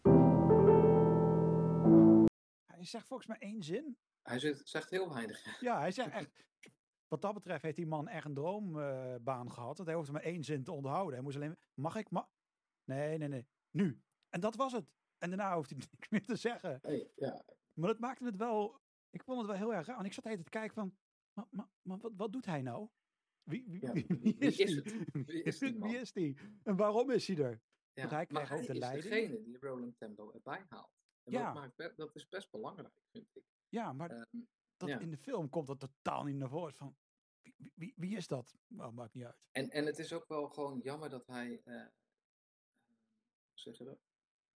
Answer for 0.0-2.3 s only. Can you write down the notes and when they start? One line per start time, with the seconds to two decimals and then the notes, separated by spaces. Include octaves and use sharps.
0.05 E1 E2 C3 G4
0.50 A4
0.59 G4
0.67 A4
1.84 A1 A2 E3